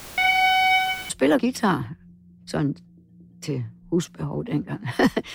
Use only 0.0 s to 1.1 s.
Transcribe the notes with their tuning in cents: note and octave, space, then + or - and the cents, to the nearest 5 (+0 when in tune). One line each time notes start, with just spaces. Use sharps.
F#5 +25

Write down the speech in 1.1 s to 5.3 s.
spiller guitar, sådan til husbehov dengang.